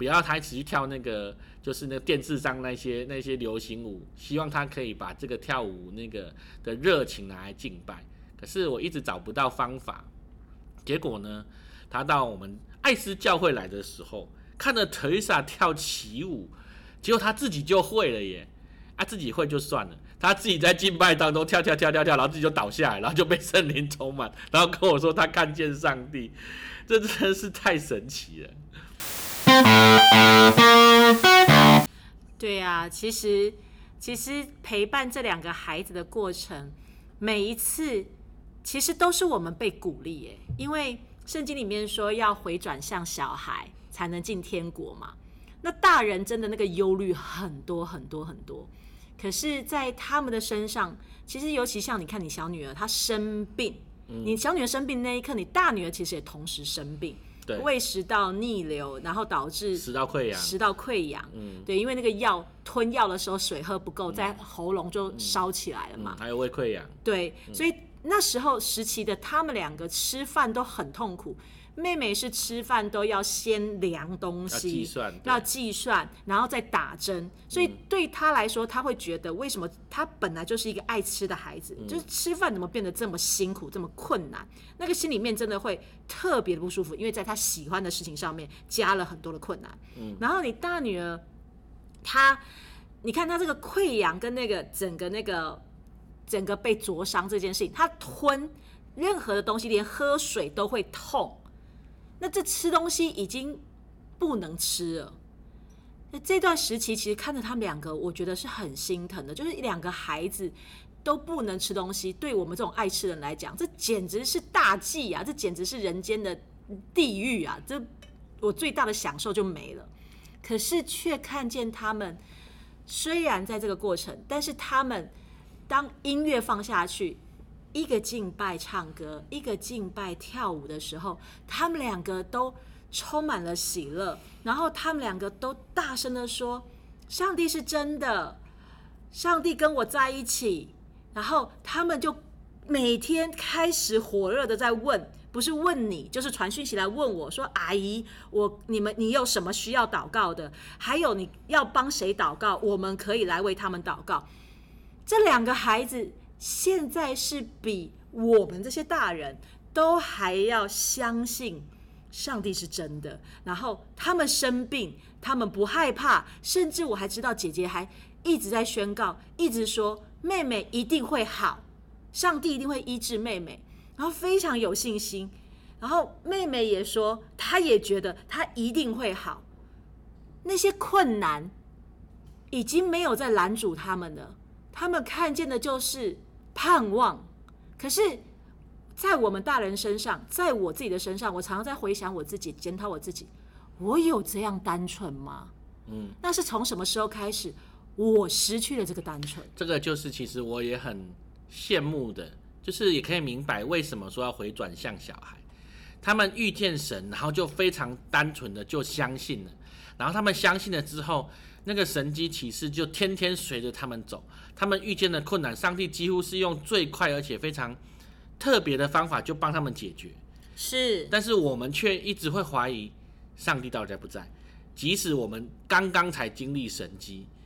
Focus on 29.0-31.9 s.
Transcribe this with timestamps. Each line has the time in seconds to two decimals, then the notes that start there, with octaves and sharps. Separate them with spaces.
29.48 C4
29.65 A2
29.98 G5
30.12 A2
30.58 A#3
31.24 F#4
31.48 D2